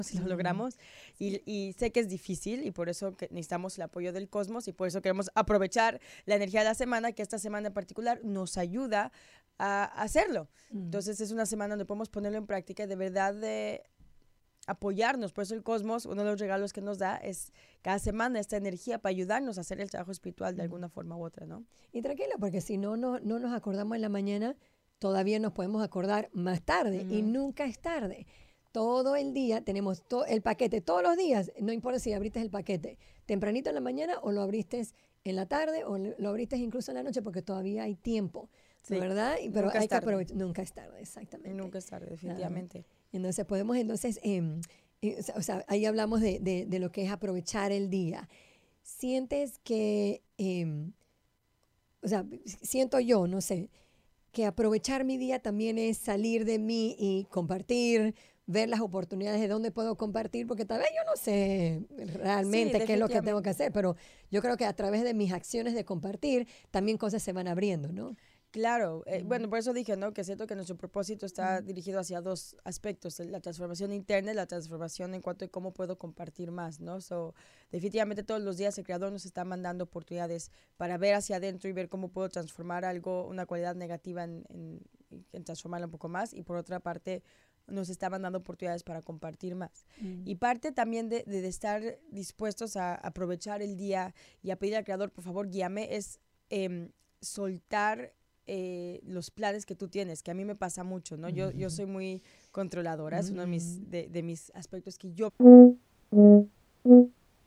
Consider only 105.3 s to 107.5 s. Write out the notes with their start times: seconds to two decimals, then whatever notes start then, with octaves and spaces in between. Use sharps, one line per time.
105.42 B3
106.14 G#3
106.87 B3